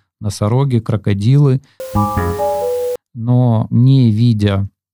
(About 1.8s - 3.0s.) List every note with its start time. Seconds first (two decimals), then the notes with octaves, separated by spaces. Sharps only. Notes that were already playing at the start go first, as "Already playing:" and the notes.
Already playing: C5
1.95 G#2 G#5 B5 D6
2.17 F2 G#4
2.39 D5 G#5
2.61 B4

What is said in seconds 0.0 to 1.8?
носороги, крокодилы,